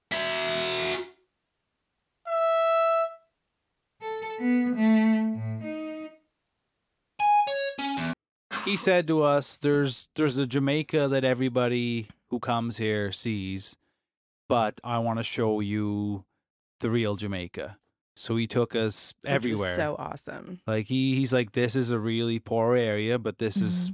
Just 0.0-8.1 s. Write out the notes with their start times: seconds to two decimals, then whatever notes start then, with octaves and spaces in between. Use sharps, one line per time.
0.12 F#4 E5
2.27 E5
4.02 A4
4.40 B3
4.76 A3
5.34 A2
5.63 D#4
7.20 G#5
7.47 C#5
7.79 C#4
7.97 E2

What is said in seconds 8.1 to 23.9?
He said to us, "There's there's a Jamaica that everybody who comes here sees, but I want to show you the real Jamaica." So he took us which everywhere. so awesome Like he he's like, this is a really poor area, but this is